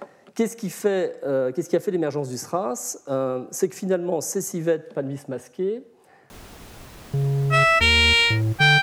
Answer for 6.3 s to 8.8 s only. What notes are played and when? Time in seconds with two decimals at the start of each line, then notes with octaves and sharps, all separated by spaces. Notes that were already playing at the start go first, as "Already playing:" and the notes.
7.13 C#3
7.52 E5
7.81 D#2 A#4
8.30 A2
8.60 D3 G5